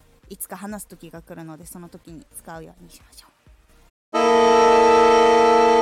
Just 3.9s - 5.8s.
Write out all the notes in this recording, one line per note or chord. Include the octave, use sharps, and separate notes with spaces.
A#3 E4 A4 D#5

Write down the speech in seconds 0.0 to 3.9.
いつか話す時が来るのでその時に使うようにしましょ